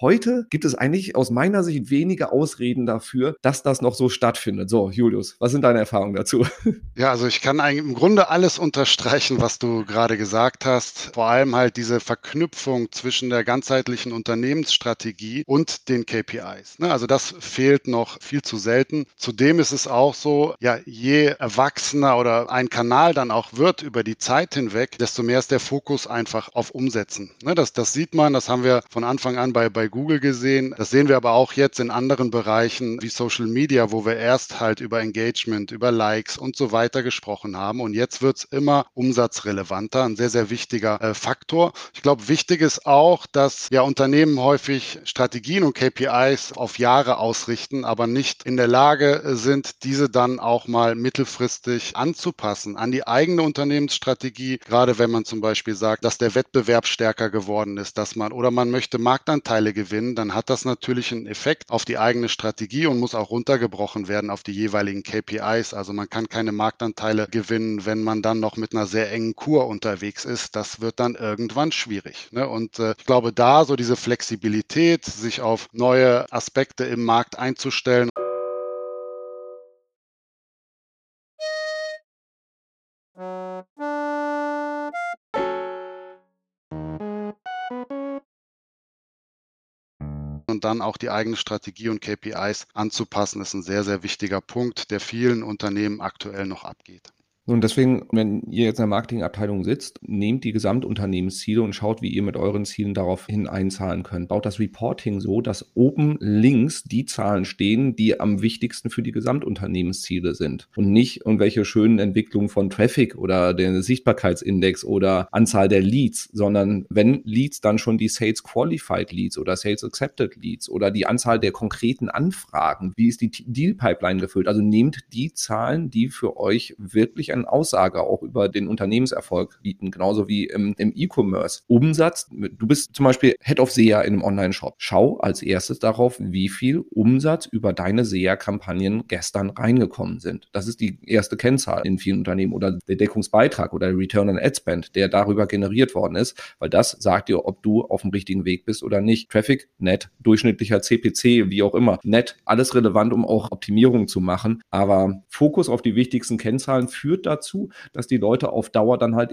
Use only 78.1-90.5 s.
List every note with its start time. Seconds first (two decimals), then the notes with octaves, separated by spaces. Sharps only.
78.16 F#4 B4 D5 D#6
81.40 D#5
83.17 F#3
83.79 D4
84.94 F5
85.34 F#3 C#4 A4
86.71 D#2
87.00 G#3
87.46 F#5
87.70 B3
87.90 C#4
90.01 D2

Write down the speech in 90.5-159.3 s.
und dann auch die eigene Strategie und KPIs anzupassen, ist ein sehr, sehr wichtiger Punkt, der vielen Unternehmen aktuell noch abgeht. Und deswegen, wenn ihr jetzt in der Marketingabteilung sitzt, nehmt die Gesamtunternehmensziele und schaut, wie ihr mit euren Zielen daraufhin einzahlen könnt. Baut das Reporting so, dass oben links die Zahlen stehen, die am wichtigsten für die Gesamtunternehmensziele sind. Und nicht irgendwelche schönen Entwicklungen von Traffic oder den Sichtbarkeitsindex oder Anzahl der Leads, sondern wenn Leads, dann schon die Sales Qualified Leads oder Sales Accepted Leads oder die Anzahl der konkreten Anfragen. Wie ist die Deal Pipeline gefüllt? Also nehmt die Zahlen, die für euch wirklich eine Aussage auch über den Unternehmenserfolg bieten, genauso wie im, im E-Commerce. Umsatz, du bist zum Beispiel Head of SEA in einem Online-Shop. Schau als erstes darauf, wie viel Umsatz über deine SEA-Kampagnen gestern reingekommen sind. Das ist die erste Kennzahl in vielen Unternehmen oder der Deckungsbeitrag oder der Return on Ad Spend, der darüber generiert worden ist, weil das sagt dir, ob du auf dem richtigen Weg bist oder nicht. Traffic, net, durchschnittlicher CPC, wie auch immer. Net, alles relevant, um auch Optimierungen zu machen. Aber Fokus auf die wichtigsten Kennzahlen führt dazu, dass die Leute auf Dauer dann halt